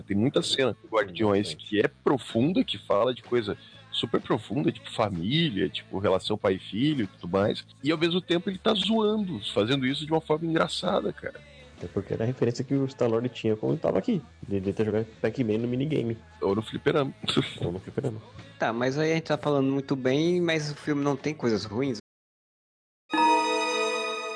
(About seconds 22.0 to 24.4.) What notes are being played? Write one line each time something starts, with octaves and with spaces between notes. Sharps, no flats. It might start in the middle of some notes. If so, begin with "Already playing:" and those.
A3 D#4 B4 A#5 D#6